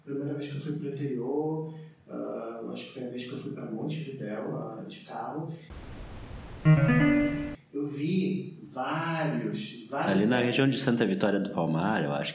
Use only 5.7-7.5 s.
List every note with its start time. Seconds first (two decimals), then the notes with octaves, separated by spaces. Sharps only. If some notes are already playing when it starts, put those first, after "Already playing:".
6.65 D#3
6.77 C#3
6.88 B3
7.00 D4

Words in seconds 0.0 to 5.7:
primeira vez que eu fui pro interior, ah, acho que foi a vez que eu fui para Montevidéu ah, de carro,